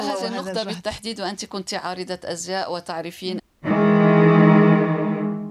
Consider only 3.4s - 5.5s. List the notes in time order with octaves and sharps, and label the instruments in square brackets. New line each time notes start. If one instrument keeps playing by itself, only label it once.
[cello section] D#3 E3 G#3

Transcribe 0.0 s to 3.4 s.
هذه الجهد. بالتحديد وأنت كنت عارضة أزياء وتعرفين